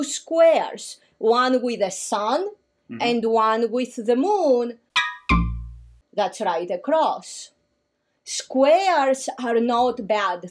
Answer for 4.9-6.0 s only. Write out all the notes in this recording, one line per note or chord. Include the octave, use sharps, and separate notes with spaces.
B5 D6 D#6 G#6 A#6
A#1 C6 D6